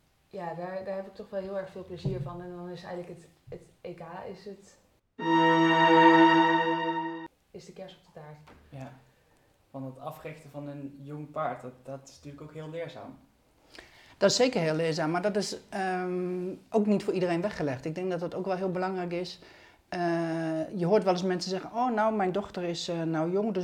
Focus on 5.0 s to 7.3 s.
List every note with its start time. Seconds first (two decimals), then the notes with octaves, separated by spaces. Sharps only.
5.22 E3 A#5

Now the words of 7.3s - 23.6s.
is de kerst op de taart. Ja, van het africhten van een jong paard, dat, dat is natuurlijk ook heel leerzaam. Dat is zeker heel leerzaam, maar dat is ehm, ook niet voor iedereen weggelegd. Ik denk dat dat ook wel heel belangrijk is. Eh, je hoort wel eens mensen zeggen, oh nou, mijn dochter is eh, nou jong, dus